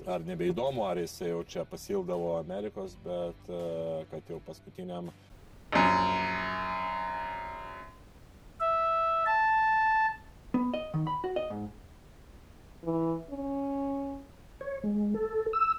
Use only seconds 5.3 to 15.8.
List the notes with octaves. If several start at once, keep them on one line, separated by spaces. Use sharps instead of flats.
A#1 F#2
E5
A5
B3
D#5
D#3
B5
F#4
D#5
G#2
E3
C#4
C#5
G#3
A4
E6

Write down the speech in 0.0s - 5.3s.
ar nebeįdomu, ar jis jau čia pasildavo Amerikos, bet e, kad jau paskutiniam,